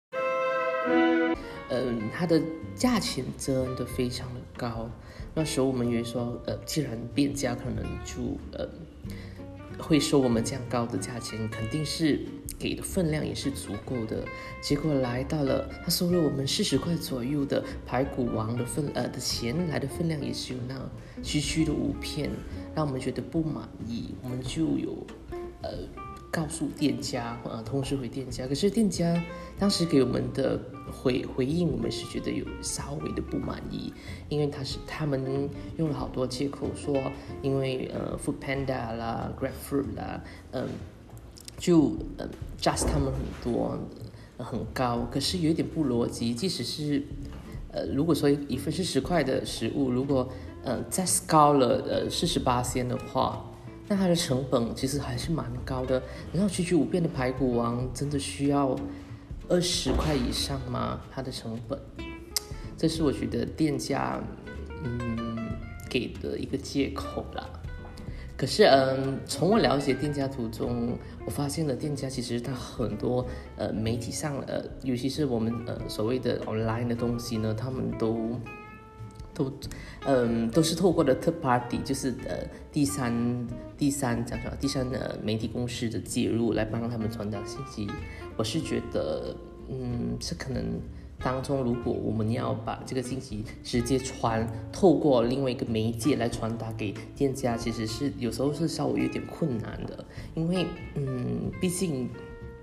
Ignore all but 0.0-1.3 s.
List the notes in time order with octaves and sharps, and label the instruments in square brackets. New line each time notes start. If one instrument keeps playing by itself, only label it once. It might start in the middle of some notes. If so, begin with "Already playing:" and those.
[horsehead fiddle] C5 E5
[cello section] B3 E4 [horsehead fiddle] B4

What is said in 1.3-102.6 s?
嗯，它的价钱真的非常的高。那时候我们以为说，呃，既然店家可能就呃会收我们这样高的价钱，肯定是给的分量也是足够的。结果来到了，他收了我们四十块左右的排骨王的份呃的钱，来的分量也是有那区区的五片。让我们觉得不满意，我们就有呃告诉店家，呃通知回店家。可是店家当时给我们的回回应，我们是觉得有稍微的不满意，因为他是他们用了好多借口说，因为呃 Food Panda 啦，GrabFood 啦，嗯，就嗯 just 他们很多 很高，可是有一点不逻辑。即使是呃如果说一份是十块的食物，如果呃，再高了呃四十八仙的话，那它的成本其实还是蛮高的。然后区区五片的排骨王真的需要二十块以上吗？它的成本，这是我觉得店家嗯给的一个借口啦。可是嗯，从我了解店家途中，我发现了店家其实他很多 呃媒体上呃，尤其是我们呃所谓的 online 的东西呢，他们都。都，嗯，都是透过的 third party，就是呃 第三第三讲什么第三的媒体公司的介入来帮他们传达信息。我是觉得，嗯，是可能当中如果我们要把这个信息直接传透过另外一个媒介来传达给店家，其实是有时候是稍微有点困难的，因为嗯，毕竟，